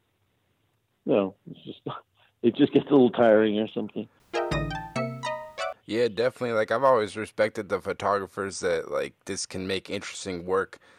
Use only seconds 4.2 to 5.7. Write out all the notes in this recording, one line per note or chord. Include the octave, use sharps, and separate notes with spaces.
F4 G#4 A#4 D#5 E5 G5
A1 D3 E3 D#5 D#6 A#6
G5 A5
C3 A#3 E5 C#7
D#5 A#5 B5
C#5 D5 E5 F#5 D6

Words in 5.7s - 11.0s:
Yeah, definitely. Like I've always respected the photographers that like this can make interesting work.